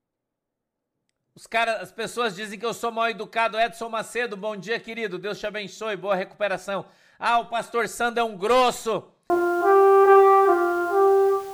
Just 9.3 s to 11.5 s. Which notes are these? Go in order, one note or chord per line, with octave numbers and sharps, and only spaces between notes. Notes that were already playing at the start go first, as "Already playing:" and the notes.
Already playing: F4
G4
G4
F4
G4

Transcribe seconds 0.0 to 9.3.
Os caras, as pessoas dizem que eu sou mal educado. Edson Macedo, bom dia, querido. Deus te abençoe. Boa recuperação. Ah, o pastor Sandro é um grosso.